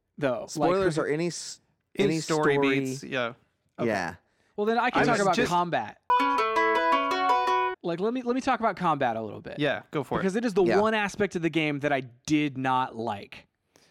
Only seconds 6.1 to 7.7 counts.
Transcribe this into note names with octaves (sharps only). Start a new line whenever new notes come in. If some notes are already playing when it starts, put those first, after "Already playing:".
Already playing: B4
C#4
A3
E4
B4
C#4
F#4
B4
F#4